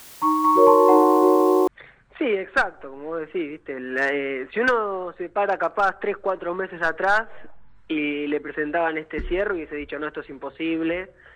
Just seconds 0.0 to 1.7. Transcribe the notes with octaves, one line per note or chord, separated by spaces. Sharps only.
D#4 A#5 C#6
A#5 C#6
F#4 A#4 C#5
A5 C6
D#4 F#5 A#5
F#4 A#4 C#5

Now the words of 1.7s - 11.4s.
Sí, exacto, como vos decís, ¿viste? La, eh, si uno se para capaz tres, cuatro meses atrás y le presentaban este cierre y hubiese dicho, no, esto es imposible,